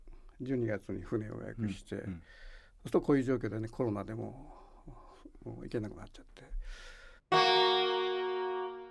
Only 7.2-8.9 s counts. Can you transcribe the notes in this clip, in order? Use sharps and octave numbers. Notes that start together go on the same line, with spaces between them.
A#3 F#4